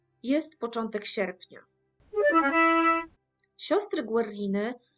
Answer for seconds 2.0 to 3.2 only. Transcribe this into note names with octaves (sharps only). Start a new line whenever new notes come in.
G#4
D5
E4
C#4
E4